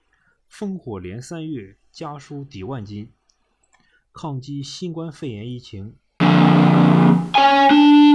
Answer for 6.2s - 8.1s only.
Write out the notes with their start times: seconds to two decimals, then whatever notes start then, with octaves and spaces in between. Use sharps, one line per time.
6.21 F2 D3
7.35 C#5 G#5
7.71 D4